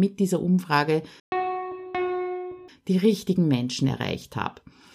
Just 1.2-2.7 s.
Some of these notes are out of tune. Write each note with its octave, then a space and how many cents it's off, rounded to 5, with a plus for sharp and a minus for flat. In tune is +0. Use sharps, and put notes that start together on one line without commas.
F#4 -5
F#4 -35